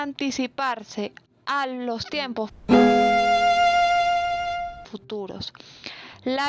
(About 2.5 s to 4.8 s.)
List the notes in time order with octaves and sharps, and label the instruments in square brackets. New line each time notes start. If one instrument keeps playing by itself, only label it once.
[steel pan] G#3 B3 G#4 [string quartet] F5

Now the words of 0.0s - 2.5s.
anticiparse a los tiempos